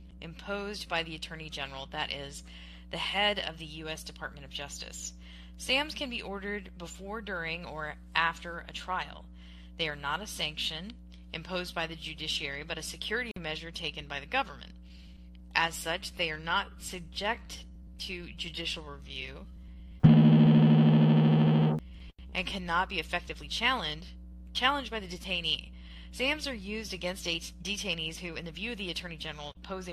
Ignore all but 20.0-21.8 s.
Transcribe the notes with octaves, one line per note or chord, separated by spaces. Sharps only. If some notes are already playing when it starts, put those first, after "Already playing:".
D#3 A3 A#3